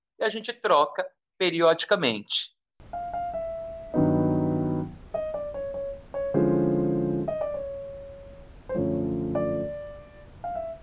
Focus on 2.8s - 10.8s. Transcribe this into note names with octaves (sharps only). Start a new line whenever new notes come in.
F5
F5
E5
G2 D#3 F#3 B3 D#4
D#5
D5
C#5
C#5
C#5
D3 F3 G#3 C#4 E4 C5
D#5
D5
C#5
C5
F#2 D3 F3 A3 C#5
D5
F5
E5